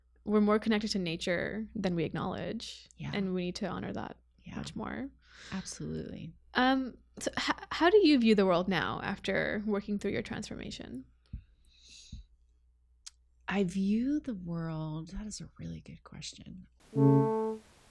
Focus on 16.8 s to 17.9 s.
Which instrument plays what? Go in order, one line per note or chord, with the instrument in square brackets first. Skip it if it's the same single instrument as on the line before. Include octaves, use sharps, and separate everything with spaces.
[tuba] C#3 [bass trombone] A3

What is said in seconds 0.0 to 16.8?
we're more connected to nature than we acknowledge, yeah. and we need to honor that yeah. much more. Absolutely. Um, so h- how do you view the world now after working through your transformation? I view the world. That is a really good question.